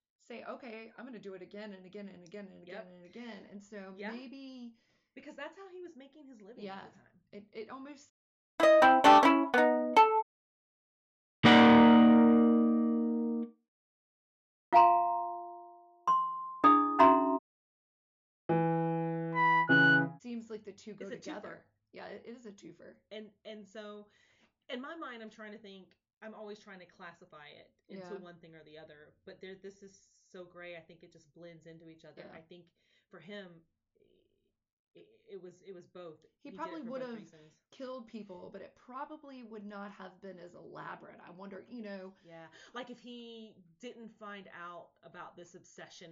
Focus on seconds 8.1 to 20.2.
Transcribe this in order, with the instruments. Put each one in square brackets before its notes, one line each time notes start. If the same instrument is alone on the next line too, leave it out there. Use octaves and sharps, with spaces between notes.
[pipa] E4 D#5
C4 E4
A3 D4 G4
C#4 E4
B3 D#4
A4
[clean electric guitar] A#3 D#4 A#4 D5 F#5
[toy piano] F4 F5 G#5 A#5 C6
C6
D4 E4 G#4 D#5 D#6
C#4 D#4 F#4 E5 A#5 C6
[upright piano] E3
[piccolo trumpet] B5
[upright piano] C#3 E3 [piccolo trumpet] F#6